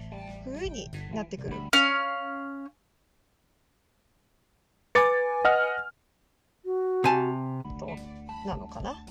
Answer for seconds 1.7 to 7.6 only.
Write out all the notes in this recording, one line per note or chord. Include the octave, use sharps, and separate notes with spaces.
C#4 F5
B4 G#5 D6 A6 C#7
D#5 F#5 F6
F#4
C3 G#5 A5